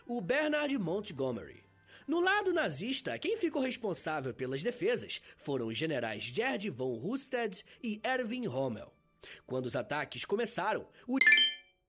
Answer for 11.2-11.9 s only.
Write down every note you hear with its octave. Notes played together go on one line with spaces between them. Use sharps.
C7
A6
D7
G7